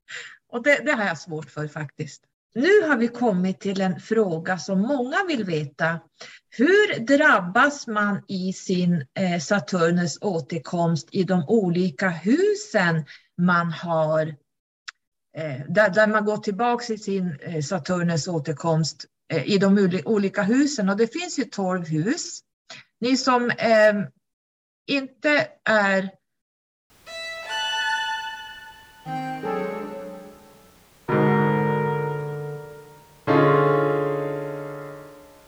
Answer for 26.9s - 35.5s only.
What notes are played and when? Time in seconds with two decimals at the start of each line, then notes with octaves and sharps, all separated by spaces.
27.06 E5
27.45 A5 F#6
29.05 D#3 C4 G5
29.43 F#3 G#3 D4 G#4 A4 C#5
31.09 G#2 B2 D3 A#4
33.27 D3 C#4 D#4 F4 G#4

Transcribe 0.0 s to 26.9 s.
och det, det har jag svårt för faktiskt. Nu har vi kommit till en fråga som många vill veta. Hur drabbas man i sin eh, Saturnus återkomst i de olika husen man har eh, där, man går tillbaka i sin eh, Saturnus återkomst i de olika husen och det finns ju 12 hus. Ni som inte är...